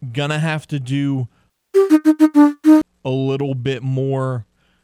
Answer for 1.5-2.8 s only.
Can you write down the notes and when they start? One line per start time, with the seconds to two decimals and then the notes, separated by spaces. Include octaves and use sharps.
1.75 G4
1.90 D#4
2.05 D#4
2.19 D#4
2.35 D4
2.65 D#4